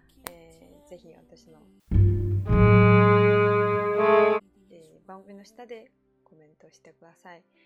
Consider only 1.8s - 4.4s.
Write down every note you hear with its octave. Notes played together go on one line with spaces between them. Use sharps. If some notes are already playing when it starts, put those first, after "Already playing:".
G2 F4
A2 F#3 G#3
G#3 A3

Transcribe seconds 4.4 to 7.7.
诶，番目の下でコメントしてください。